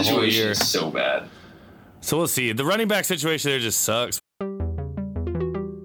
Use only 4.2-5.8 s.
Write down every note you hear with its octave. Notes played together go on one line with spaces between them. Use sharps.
G3 G4
E2
C#3
G3
E2
F4
E3
F#4
G3 G4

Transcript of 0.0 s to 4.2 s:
whole situation year, is so bad. so we'll see. The running back situation there just sucks.